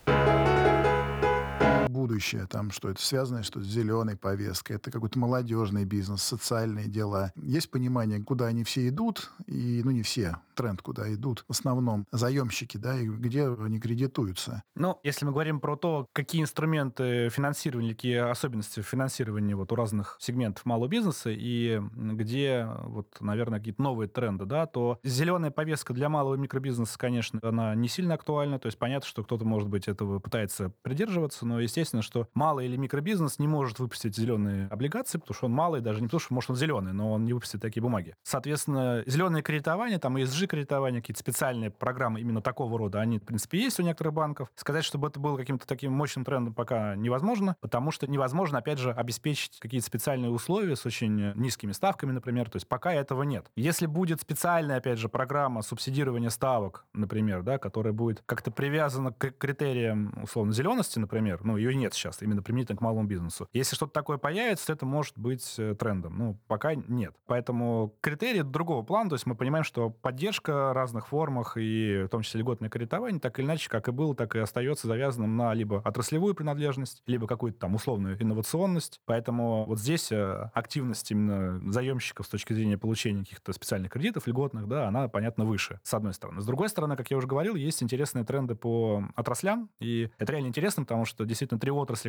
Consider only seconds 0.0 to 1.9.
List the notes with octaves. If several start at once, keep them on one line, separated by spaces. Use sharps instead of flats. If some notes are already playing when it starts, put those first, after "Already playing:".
C#2 C#3 G#3 G#4 B4
E4 G#4
F#4 A4
F#4
E4 G#4
G#4 B4
G#4 B4
D2 C#3 G#3 G#4 B4